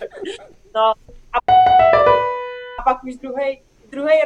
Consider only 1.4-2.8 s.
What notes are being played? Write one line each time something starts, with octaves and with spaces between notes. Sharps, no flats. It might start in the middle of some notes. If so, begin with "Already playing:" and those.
F#5
F#5
E5
D5
B4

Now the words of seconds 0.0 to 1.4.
no a